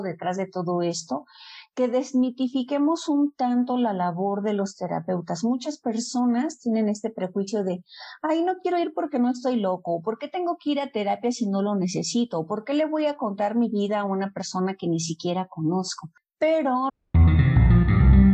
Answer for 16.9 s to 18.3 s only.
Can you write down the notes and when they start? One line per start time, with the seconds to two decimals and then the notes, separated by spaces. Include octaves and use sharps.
17.14 E2
17.27 D#3
17.38 C3
17.56 A#1
17.70 F3
17.88 G2
18.00 C2
18.13 G3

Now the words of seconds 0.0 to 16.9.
detrás de todo esto, que desmitifiquemos un tanto la labor de los terapeutas. Muchas personas tienen este prejuicio de, ay, no quiero ir porque no estoy loco, ¿por qué tengo que ir a terapia si no lo necesito? ¿Por qué le voy a contar mi vida a una persona que ni siquiera conozco? Pero